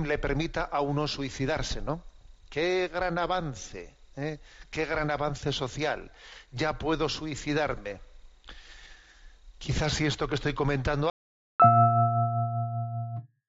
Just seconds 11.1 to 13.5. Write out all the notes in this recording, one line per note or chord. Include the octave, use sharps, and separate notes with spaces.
A#2 F5 E6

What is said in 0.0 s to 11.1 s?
le permita a uno suicidarse, ¿no? Qué gran avance, ¿eh? qué gran avance social. Ya puedo suicidarme. Quizás si esto que estoy comentando